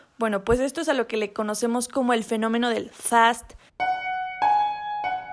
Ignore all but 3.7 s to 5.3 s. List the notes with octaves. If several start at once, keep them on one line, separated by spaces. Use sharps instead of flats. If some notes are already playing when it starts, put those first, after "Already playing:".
F#5
G#5
F#5